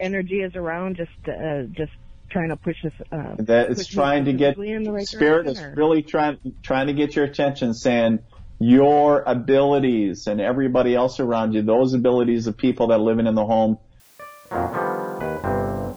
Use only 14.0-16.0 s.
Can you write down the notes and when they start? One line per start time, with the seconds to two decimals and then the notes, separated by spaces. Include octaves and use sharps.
14.20 D5
14.51 F2 A#2 D#3 F3 F#3
14.72 D3 D#3 F3 G3 B3
15.20 D#2 B4
15.44 G1 G2 C3 C4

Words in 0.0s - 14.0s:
energy is around. Just, uh, just trying to push us. Uh, That is push trying to get physically in the right spirit is or- really trying trying to get your attention, saying your abilities and everybody else around you, those abilities of people that are living in the home,